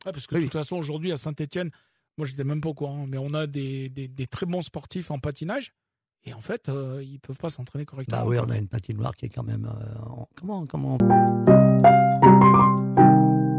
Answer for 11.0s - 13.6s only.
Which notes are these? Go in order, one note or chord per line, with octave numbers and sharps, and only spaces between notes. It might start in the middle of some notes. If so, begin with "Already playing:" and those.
Already playing: A#2 G3
G5
C3 G3 D#5
F5
C3 G3 A#5
C6
D6
C6
C3 D#3 G3 G5